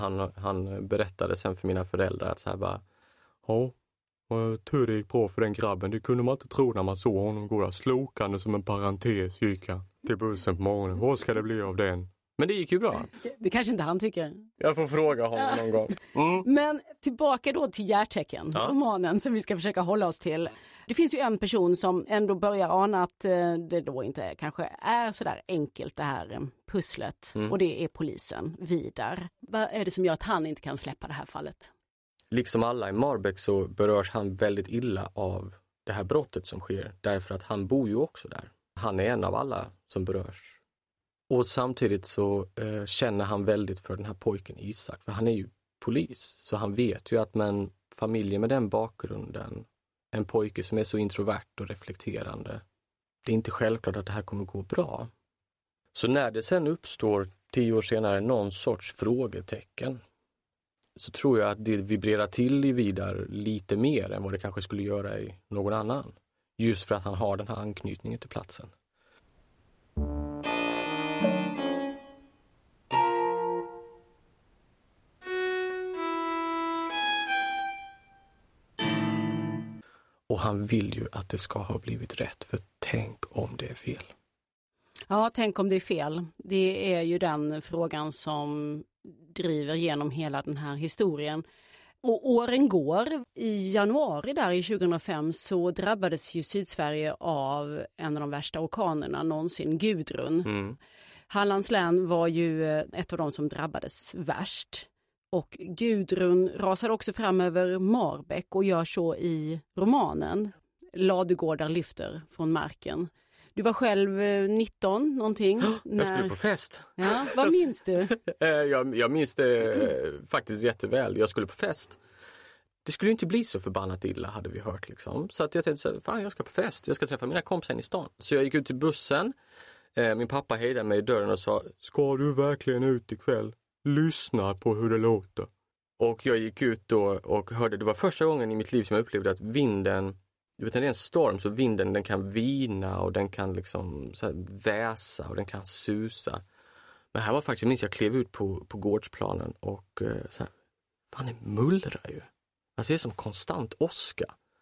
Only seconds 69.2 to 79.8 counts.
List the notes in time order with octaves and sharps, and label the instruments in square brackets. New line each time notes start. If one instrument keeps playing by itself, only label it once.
[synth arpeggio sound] D2 [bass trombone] D3
[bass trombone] A#1 [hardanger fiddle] D4 D#5
[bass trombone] D#3
[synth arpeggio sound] F#3 A3 C#5
[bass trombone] F2 [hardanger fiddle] C#4
[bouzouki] F3 A#4 A#5
[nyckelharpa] F#4
E4
G#5
G5
[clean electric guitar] A2 D#3 E3 A3 E4 A4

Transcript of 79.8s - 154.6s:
Och han vill ju att det ska ha blivit rätt, för tänk om det är fel. Ja, tänk om det är fel. Det är ju den frågan som driver genom hela den här historien. Och åren går. I januari där i 2005 så drabbades ju Sydsverige av en av de värsta orkanerna någonsin, Gudrun. Mm. Hallands län var ju ett av de som drabbades värst. Och Gudrun rasar också fram över Marbäck och gör så i romanen. Ladugårdar lyfter från marken. Du var själv 19 eh, någonting. när... Jag skulle på fest. Ja, vad minns du? Eh, jag, jag minns det eh, faktiskt jätteväl. Jag skulle på fest. Det skulle inte bli så förbannat illa hade vi hört liksom. Så att jag tänkte så fan jag ska på fest, jag ska träffa mina kompisar i stan. Så jag gick ut till bussen. Min pappa hejdade mig i dörren och sa, ska du verkligen ut ikväll? Lyssna på hur det låter. Och jag gick ut då och hörde, det var första gången i mitt liv som jag upplevde att vinden, du vet när det är en storm så vinden den kan vina och den kan liksom så här väsa och den kan susa. Men här var faktiskt, jag minns jag klev ut på, på gårdsplanen och eh, så här, fan det mullrar ju. Alltså det är som konstant åska.